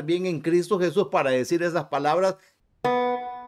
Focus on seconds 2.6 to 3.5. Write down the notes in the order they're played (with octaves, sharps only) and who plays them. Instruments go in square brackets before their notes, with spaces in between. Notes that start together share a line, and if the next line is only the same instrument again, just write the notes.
[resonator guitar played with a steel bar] B3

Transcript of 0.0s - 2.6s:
bien en Cristo Jesús para decir esas palabras.